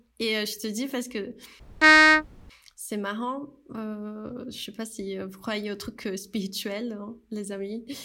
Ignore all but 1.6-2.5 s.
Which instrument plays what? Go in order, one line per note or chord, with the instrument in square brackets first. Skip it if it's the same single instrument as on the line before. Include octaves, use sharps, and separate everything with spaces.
[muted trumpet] D#4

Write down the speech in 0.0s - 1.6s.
Et euh, je te dis parce que